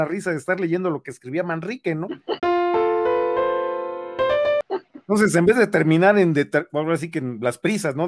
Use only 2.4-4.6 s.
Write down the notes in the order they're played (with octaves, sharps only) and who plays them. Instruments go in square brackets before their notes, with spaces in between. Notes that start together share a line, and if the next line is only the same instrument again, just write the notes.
[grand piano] F4
A4
B4
C5
C5
D5
D5